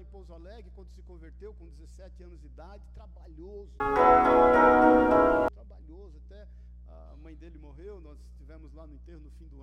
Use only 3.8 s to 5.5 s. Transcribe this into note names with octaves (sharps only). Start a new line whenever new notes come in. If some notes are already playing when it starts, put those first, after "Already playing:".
Already playing: C#4 G#4
F#3 B3 E4 B4
G#3 C#4 E4
F#3 B3 D#4 A#4
A#3 D#4
G#3 C#4 E4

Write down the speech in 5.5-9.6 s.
trabalhoso, até a mãe dele morreu, nós estivemos lá no enterro no fim do